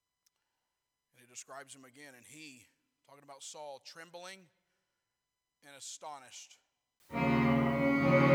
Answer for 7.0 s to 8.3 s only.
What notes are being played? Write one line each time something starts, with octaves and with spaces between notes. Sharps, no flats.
D#2 C#3 F3 A#3
C#4
D#2 C#3 F3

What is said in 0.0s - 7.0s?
he describes him again, and he, talking about Saul, trembling and astonished,